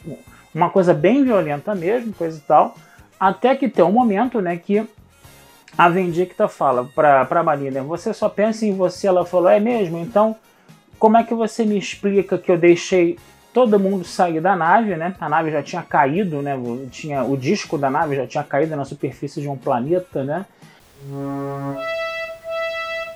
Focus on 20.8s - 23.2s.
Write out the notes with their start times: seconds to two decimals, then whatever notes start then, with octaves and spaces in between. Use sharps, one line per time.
20.98 C#3
21.73 E5
22.43 E5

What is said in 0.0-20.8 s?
uma coisa bem violenta mesmo, coisa e tal, até que tem um momento, né, que a Vendicta fala para a Marina: Você só pensa em você. Ela falou: É mesmo? Então, como é que você me explica que eu deixei todo mundo sair da nave, né? A nave já tinha caído, né? Tinha, o disco da nave já tinha caído na superfície de um planeta, né?